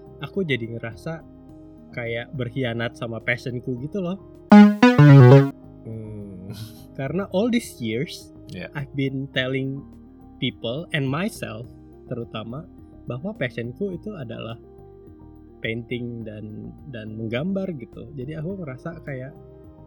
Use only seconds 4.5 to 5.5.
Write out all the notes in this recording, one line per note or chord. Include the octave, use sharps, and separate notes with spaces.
G#3
B3
D3
C#3
B2
C#3